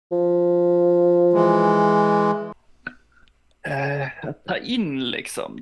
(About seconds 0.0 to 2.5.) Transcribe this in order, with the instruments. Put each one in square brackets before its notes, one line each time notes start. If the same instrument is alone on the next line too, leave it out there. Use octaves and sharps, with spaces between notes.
[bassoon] F3
[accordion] E3 G#3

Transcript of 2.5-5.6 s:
eh, att ta in liksom.